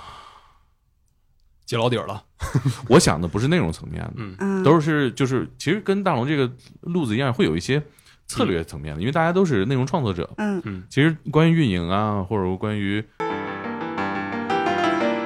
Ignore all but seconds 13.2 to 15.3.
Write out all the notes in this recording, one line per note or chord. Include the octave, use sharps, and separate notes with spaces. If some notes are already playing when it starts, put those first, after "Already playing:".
Already playing: E3 A4
G2
G2
A#3
E3
G2
G2
A#3
E3 G4
G2 F4
F4
G2 E4
A#3 D4